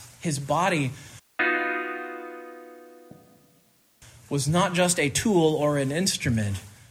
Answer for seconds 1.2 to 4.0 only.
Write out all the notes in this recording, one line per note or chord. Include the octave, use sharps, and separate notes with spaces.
B3 D#4 F4 F#4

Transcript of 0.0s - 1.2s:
His body